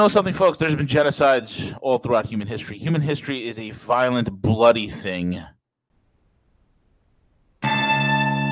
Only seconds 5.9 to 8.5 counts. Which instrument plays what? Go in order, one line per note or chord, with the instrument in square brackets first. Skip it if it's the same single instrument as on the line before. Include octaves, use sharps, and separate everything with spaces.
[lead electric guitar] C#2 [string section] A5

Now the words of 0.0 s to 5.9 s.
I know something, folks. There's been genocides all throughout human history. Human history is a violent, bloody thing.